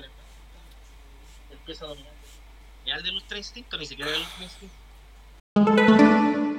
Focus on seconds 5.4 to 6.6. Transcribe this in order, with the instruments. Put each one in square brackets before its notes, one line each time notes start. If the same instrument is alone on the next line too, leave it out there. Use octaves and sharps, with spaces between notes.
[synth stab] G#3
A4
B4
A3
D4